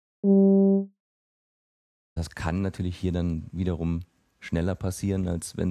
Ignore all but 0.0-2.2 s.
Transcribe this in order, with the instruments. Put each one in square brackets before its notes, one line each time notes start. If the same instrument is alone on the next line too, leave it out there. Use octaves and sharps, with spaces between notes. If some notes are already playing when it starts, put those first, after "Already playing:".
[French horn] G3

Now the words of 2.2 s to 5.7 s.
das kann natürlich hier dann wiederum schneller passieren, als wenn